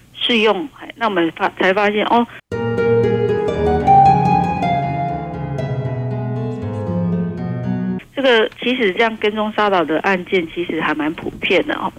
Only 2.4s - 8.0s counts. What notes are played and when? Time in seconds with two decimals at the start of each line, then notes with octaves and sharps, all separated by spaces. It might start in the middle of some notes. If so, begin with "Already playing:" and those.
2.52 A#2 A#4
2.77 A#2 A#4
3.03 G3 G#4
3.28 E3 G#4
3.48 D5
3.54 D#2
3.66 F#5
3.80 C#3
3.87 G5
4.05 F3 G#5
4.25 G#5
4.32 D2
4.44 G#5
4.57 C#3
4.62 F5
4.82 E3
5.08 D2
5.34 C#3
5.58 B2 E5
5.85 B2
6.11 G#3
6.36 A3
6.62 G#2
6.87 F3
7.12 A3
7.37 B2
7.63 F#3